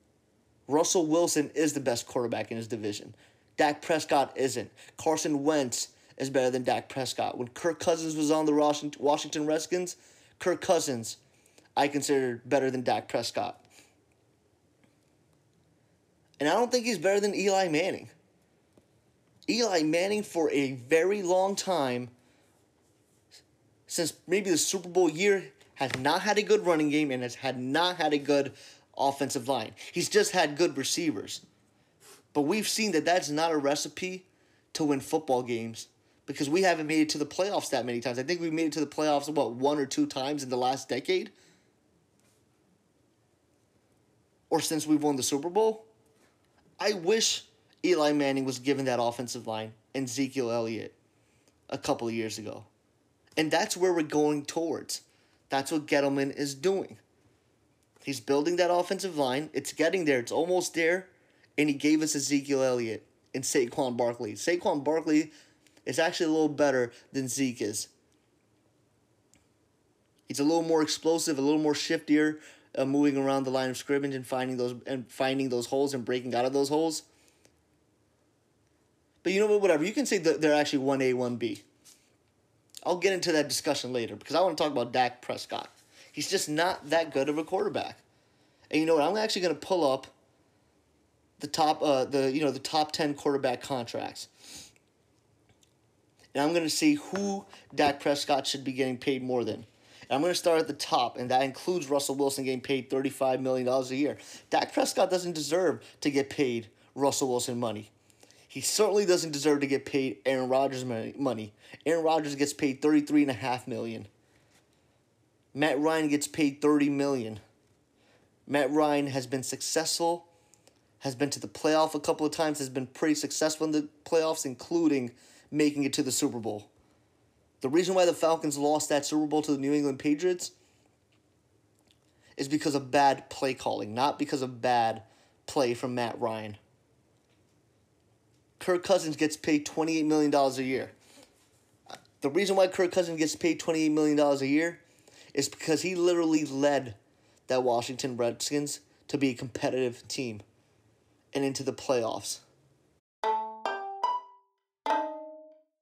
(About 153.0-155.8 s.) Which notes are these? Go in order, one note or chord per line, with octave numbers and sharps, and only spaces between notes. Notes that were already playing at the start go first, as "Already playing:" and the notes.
A3
G4
B5
D4 D#4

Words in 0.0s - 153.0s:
Russell Wilson is the best quarterback in his division. Dak Prescott isn't. Carson Wentz is better than Dak Prescott. When Kirk Cousins was on the Washington Redskins, Kirk Cousins I considered better than Dak Prescott. And I don't think he's better than Eli Manning. Eli Manning, for a very long time, since maybe the Super Bowl year, has not had a good running game and has had not had a good offensive line. He's just had good receivers. But we've seen that that's not a recipe to win football games because we haven't made it to the playoffs that many times. I think we've made it to the playoffs about one or two times in the last decade. Or since we've won the Super Bowl. I wish Eli Manning was given that offensive line and Ezekiel Elliott a couple of years ago. And that's where we're going towards. That's what Gettleman is doing. He's building that offensive line. It's getting there. It's almost there. And he gave us Ezekiel Elliott and Saquon Barkley. Saquon Barkley is actually a little better than Zeke is. He's a little more explosive, a little more shiftier, uh, moving around the line of scrimmage and finding those and finding those holes and breaking out of those holes. But you know what? Whatever. You can say that they're actually one A, one B. I'll get into that discussion later because I want to talk about Dak Prescott. He's just not that good of a quarterback. And you know what? I'm actually going to pull up the top uh the you know the top 10 quarterback contracts. And I'm going to see who Dak Prescott should be getting paid more than. And I'm going to start at the top, and that includes Russell Wilson getting paid $35 million a year. Dak Prescott doesn't deserve to get paid Russell Wilson money. He certainly doesn't deserve to get paid Aaron Rodgers money. Aaron Rodgers gets paid 33.5 million. Matt Ryan gets paid 30 million. Matt Ryan has been successful, has been to the playoff a couple of times, has been pretty successful in the playoffs, including making it to the Super Bowl. The reason why the Falcons lost that Super Bowl to the New England Patriots is because of bad play calling, not because of bad play from Matt Ryan. Kirk Cousins gets paid $28 million a year. The reason why Kirk Cousins gets paid $28 million a year is because he literally led that Washington Redskins to be a competitive team and into the playoffs.